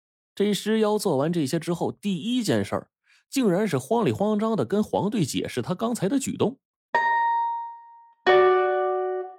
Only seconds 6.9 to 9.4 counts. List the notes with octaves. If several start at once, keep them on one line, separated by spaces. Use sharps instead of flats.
A#5
F#4 D5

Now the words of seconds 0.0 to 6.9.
这尸妖做完这些之后，第一件事竟然是慌里慌张的跟黄队解释他刚才的举动，